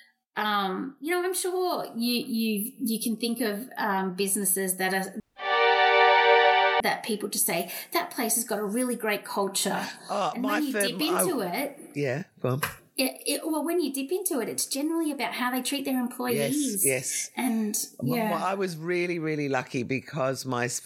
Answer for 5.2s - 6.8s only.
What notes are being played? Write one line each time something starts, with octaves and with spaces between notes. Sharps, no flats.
G4 A#4 D5 F#5 A5